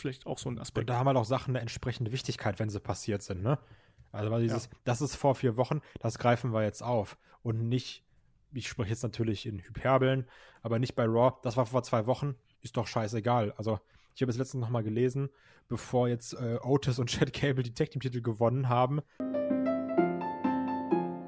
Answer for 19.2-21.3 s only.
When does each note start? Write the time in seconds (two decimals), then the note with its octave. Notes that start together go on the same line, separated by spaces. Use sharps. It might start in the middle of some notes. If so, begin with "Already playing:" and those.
Already playing: C4 D#5
19.34 D5
19.50 C4
19.66 E5
19.88 E5
19.97 F3 F5
20.21 A5
20.44 C4 A5
20.68 A5
20.91 F3 G#5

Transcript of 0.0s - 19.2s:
vielleicht auch so ein Aspekt. Und da haben halt auch Sachen eine entsprechende Wichtigkeit, wenn sie passiert sind, ne? Also weil dieses, ja. das ist vor vier Wochen, das greifen wir jetzt auf und nicht, ich spreche jetzt natürlich in Hyperbeln, aber nicht bei Raw, das war vor zwei Wochen, ist doch scheißegal. Also ich habe es letztens noch mal gelesen, bevor jetzt äh, Otis und Chad Cable die Tag Team Titel gewonnen haben,